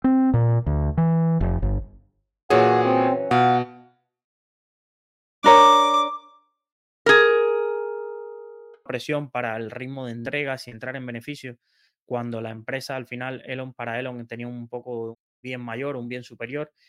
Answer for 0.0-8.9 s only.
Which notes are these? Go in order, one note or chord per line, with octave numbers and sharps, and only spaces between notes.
C4
A#2
D2
E3
F1
G1
A#2 E3 F#3 C#4 F#4 G#4 F#5
C4
B2 F4 F#5
D4 A#4 C#5 D6
G#4 A#4